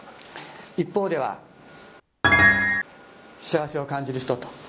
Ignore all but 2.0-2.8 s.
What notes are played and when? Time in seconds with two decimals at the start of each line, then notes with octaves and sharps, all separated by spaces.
2.25 G#6
2.32 C7
2.39 A#6